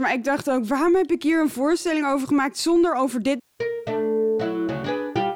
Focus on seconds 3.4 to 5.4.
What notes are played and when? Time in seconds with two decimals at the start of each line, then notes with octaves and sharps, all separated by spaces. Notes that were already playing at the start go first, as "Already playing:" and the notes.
3.60 A#4
3.87 A3 D4
4.39 F#3 E4
4.69 D2 C#3 F#3
4.84 D4 G#4 B4
5.16 G3 F4 G4